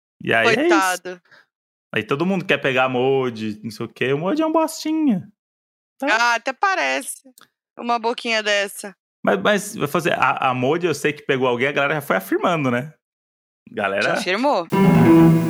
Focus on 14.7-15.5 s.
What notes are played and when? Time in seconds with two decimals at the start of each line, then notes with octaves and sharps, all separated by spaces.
14.73 G3
14.84 E2
14.95 A#2
15.05 E3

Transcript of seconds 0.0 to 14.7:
E aí é isso. Coitado. Aí todo mundo quer pegar a Modi, não sei o que. O Modi é um bostinha. Ah, até parece. Uma boquinha dessa. Mas, mas vai fazer. A, a Modi, eu sei que pegou alguém, a galera já foi afirmando, né? Já Galera afirmou?